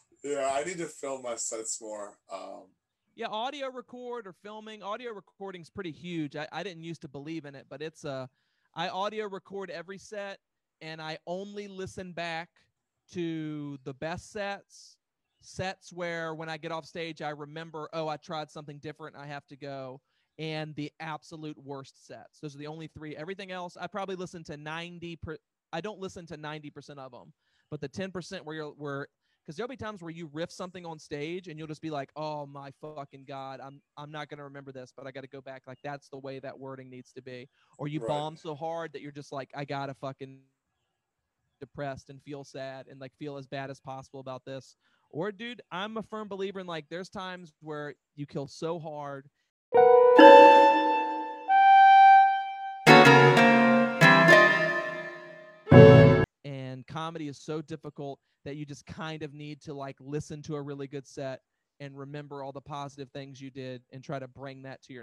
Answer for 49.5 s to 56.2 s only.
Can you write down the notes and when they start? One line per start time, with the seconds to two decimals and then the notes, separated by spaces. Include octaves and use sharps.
49.74 A#4 B4 F#5
50.19 D#4 C#5 A5
51.50 G5
52.87 A#3 B3 C#4 F#4 A4 C#5
53.05 C#3 A#4
53.37 A#3 C5
54.01 E3 G3 C4
54.28 F4 D5 D#5
55.71 C2 G#2 B2 D#3 A4 C#5